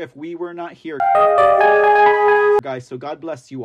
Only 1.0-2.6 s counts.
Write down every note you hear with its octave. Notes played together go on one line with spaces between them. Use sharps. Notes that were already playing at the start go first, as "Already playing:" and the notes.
Already playing: F5 G5
G#4 D#5
G4 D5
G#4 G#5
G#5
G#5
B5
G#5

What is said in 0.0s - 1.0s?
if we were not here,